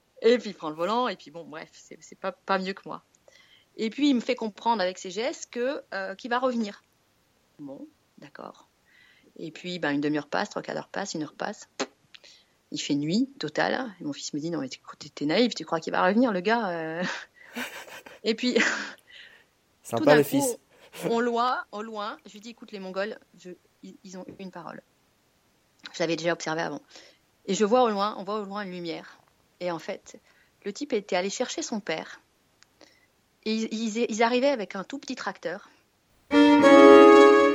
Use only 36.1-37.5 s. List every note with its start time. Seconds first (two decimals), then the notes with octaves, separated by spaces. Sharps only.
36.32 D4 A#4
36.62 C#4 D4 E4 G#4 C#5
37.13 D4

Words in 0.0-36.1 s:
Et puis il prend le volant, et puis bon, bref, c'est pas, pas mieux que moi. Et puis il me fait comprendre avec ses gestes que euh, qu'il va revenir. Bon, d'accord. Et puis ben, une demi-heure passe, trois quarts d'heure passe, une heure passe. Il fait nuit totale. Et mon fils me dit non mais t'es naïf, tu crois qu'il va revenir le gars euh Et puis tout Sympa d'un le coup, fils. au loin, au loin, je lui dis écoute les Mongols, je- ils ont une parole. Je l'avais déjà observé avant. Et je vois au loin, on voit au loin une lumière. Et en fait, le type était allé chercher son père. Et ils, ils- ils arrivaient avec un tout petit tracteur.